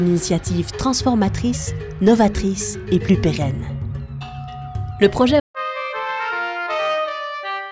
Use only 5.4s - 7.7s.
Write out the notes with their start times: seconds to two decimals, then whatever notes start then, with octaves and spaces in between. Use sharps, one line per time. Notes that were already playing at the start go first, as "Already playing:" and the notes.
5.56 C5 D#5
5.75 D5
5.94 A4 C5
6.07 C5
6.19 A#4
6.32 F4
6.69 A4 D#5
6.79 G4
6.88 D#4
7.07 D5
7.44 G4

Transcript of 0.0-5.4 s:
une initiative transformatrice, novatrice et plus pérenne. Le projet